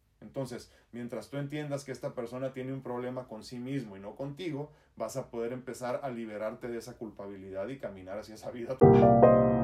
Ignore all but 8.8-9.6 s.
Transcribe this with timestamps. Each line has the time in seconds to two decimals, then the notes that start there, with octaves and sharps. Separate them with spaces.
8.81 C2 A#2 G4 A#4
9.02 D5 F5
9.23 C5 D#5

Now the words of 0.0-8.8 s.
Entonces, mientras tú entiendas que esta persona tiene un problema con sí mismo y no contigo, vas a poder empezar a liberarte de esa culpabilidad y caminar hacia esa vida